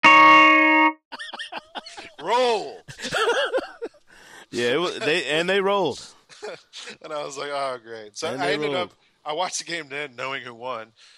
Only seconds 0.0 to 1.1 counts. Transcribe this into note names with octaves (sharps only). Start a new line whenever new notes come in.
D#4 C#5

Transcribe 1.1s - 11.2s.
roll." Yeah, it was, they and they rolled. and I was like, "Oh, great!" So I ended rolled. up. I watched the game then, knowing who won,